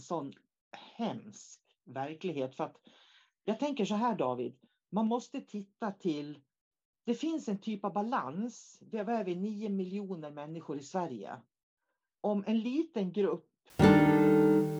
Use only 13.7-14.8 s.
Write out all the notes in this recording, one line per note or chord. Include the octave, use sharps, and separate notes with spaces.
D#3 G3 D4 A4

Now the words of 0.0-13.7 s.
sån hemsk verklighet för att jag tänker så här David, man måste titta till det finns en typ av balans. vi är vi 9 miljoner människor i Sverige om en liten grupp